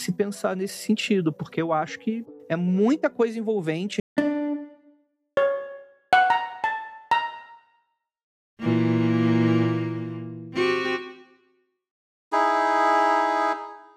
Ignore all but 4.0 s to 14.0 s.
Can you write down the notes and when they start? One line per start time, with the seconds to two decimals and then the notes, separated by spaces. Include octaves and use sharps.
4.18 D4
5.37 C#5
6.13 F#5
6.30 A#5
6.64 A5
7.11 A#5
8.60 A#2 E3 A#3
10.53 C4 F#4 G4
12.32 D#4 E4 G#4